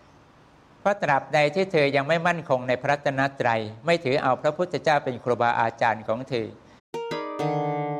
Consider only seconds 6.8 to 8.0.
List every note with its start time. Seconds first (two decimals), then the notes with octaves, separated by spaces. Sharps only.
6.94 A#4
7.11 D#4 G#4 D5 B5
7.39 D3 D#3 G#4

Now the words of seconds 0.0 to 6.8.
เพราะตราบใดที่เธอยังไม่มั่นคงในพระตนตรัย ไม่ถือเอาพระพุทธเจ้าเป็นครูบาอาจารย์ของเธอ